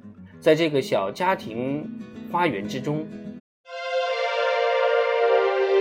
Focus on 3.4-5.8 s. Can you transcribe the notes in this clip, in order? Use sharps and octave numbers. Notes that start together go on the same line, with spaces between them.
C5 F5
A#4 D5
G4 C5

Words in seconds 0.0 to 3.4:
在这个小家庭花园之中，